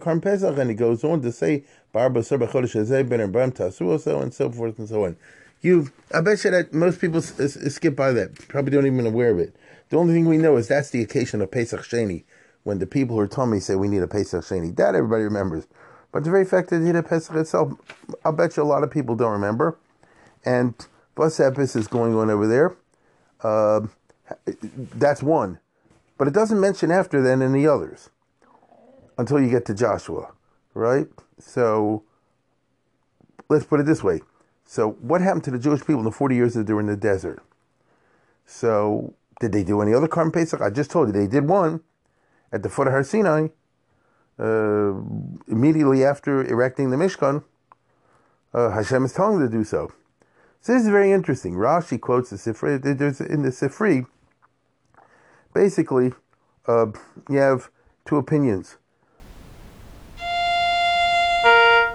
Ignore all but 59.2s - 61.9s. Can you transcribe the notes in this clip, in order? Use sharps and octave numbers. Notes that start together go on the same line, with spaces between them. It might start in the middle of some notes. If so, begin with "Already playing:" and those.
F5
A#4